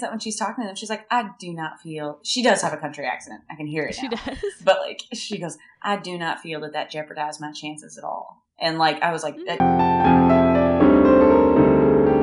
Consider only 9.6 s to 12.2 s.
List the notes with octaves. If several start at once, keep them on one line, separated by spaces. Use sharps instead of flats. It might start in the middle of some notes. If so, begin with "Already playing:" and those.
Already playing: F2 C3 F3 F#5 G5
A5
G5
F2 C3 F3 G#5
E5
D5
D2 D3 G3 C4 D#4 C#5
C5
A4
A#4
D2 D3 G3 C4 D#4 A4
G#4
G4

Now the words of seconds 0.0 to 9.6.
that when she's talking to them, she's like, "I do not feel." She does have a country accent. I can hear it. she now. does. But like, she goes, "I do not feel that that jeopardized my chances at all." And like, I was like, "That